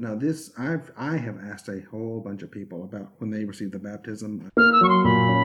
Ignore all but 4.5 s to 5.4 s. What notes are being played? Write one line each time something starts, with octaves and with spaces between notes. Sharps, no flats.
A#3 F6
E6
F#3 C#6
C6
A#2 B5
C#4